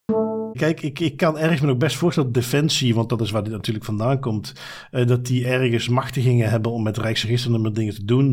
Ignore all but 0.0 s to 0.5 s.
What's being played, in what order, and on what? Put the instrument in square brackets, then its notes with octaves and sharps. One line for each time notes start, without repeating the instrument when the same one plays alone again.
[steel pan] A3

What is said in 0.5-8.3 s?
Kijk, ik, ik kan ergens me ook best voorstellen dat Defensie, want dat is waar dit natuurlijk vandaan komt, uh, dat die ergens machtigingen hebben om met Rijksregisternummer dingen te doen.